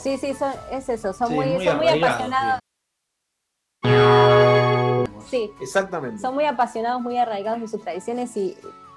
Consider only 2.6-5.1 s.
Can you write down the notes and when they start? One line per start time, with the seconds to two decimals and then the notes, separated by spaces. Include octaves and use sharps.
3.85 B2 G#4 C#6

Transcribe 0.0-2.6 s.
Sí, sí, son- es eso, son Sí, muy, muy son muy apasionados.